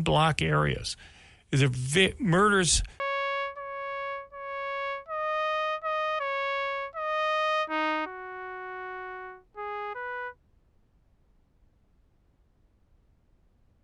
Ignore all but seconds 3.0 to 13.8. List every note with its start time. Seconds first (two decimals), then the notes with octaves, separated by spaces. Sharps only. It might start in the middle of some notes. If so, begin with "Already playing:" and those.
Already playing: C#5
3.58 C#5
4.33 C#5
5.08 D#5
5.83 D#5
6.20 C#5
6.96 D#5
7.69 D#4
8.07 F#4
9.57 G#4
9.95 B4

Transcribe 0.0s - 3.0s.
block areas. Is vi- murders